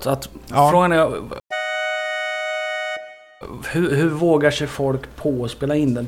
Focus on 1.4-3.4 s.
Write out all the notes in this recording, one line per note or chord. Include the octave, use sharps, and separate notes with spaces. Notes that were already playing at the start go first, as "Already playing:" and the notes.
D#5 F#5